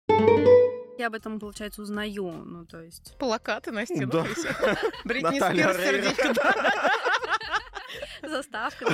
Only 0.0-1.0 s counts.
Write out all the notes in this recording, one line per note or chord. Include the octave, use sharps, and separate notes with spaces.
A4
A3
A#4
D4
B4